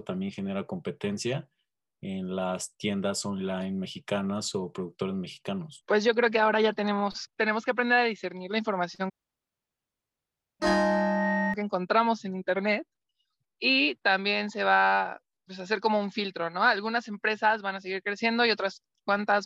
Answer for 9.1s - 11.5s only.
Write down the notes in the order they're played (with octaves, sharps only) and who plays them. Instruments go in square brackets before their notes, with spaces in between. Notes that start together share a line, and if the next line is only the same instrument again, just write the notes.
[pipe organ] G3 A5 A#6 [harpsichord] D#4 F4 G#5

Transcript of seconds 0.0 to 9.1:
también genera competencia en las tiendas online mexicanas o productores mexicanos. Pues yo creo que ahora ya tenemos, tenemos que aprender a discernir la información